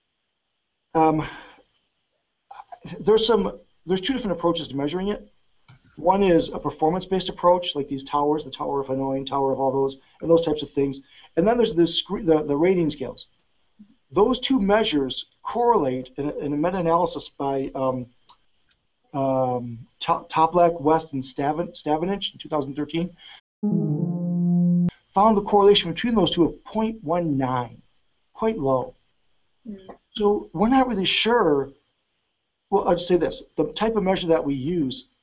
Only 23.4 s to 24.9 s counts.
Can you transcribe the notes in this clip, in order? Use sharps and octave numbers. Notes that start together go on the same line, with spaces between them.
G#3
E3
D#3
D3
F3